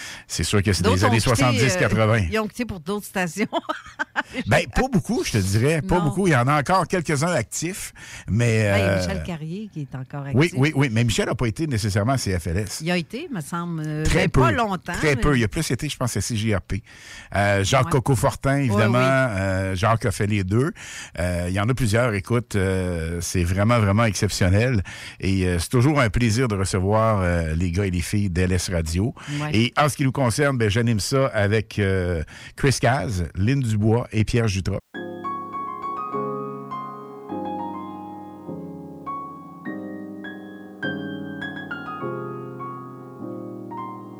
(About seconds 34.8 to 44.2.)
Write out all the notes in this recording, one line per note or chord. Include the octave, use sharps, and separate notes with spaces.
G#2 F3 C4 G#6
C#6
C#6
C6
C#6
D#6
C#3 G#3 C4 C#6
C6
G2 F3 C4 D#4 G#5
G#5
A#5
C6
F2 D#3 G#3 C#4
C#6
G#2 G3 C4 D#4 A#6
G#6
G2 D#3 G#3 C#4 G6
G#6
G#6
F6
D#6
C3 F3 G#3 C#6
C#6
A#2 G3 C4 D#4
A#5
C6